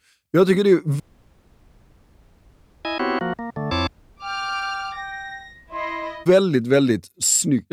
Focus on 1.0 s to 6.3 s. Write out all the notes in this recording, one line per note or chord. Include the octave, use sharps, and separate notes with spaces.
E4 D#5 G#5
B3 C4 E4 F#4 G4 C#5
F3 A#3 F#4
A#3
D3 A3
F2 C4 E4 C#5 A5 D6
G5 D6 F6
G5 A#6
E4 D#5 C6